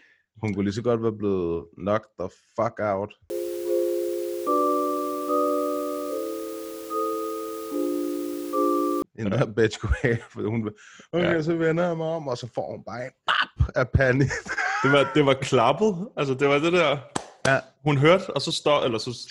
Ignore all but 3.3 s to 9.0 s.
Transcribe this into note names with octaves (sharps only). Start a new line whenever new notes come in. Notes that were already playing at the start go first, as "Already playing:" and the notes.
Already playing: F4 G#4 C5
F4 G#4 C5
D4 F#4 B4 D5 D6
D4 F#4 B4 D5 D#6
E4 A4 C5
E4 A4 C5 D#6
D4 F4 G#4 C5
D4 F4 G#4 C5 D6